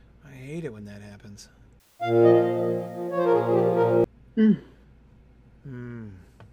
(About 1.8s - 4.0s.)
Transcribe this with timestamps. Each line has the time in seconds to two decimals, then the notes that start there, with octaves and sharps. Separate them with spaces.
2.02 A#2 F5
2.24 F3 D#5
2.46 A#2
2.67 F3
2.89 F3
3.11 F3 C#5
3.17 C5
3.25 A#4
3.32 A#2 G#4
3.48 G#4
3.53 F3 G4
3.76 A#2 A#4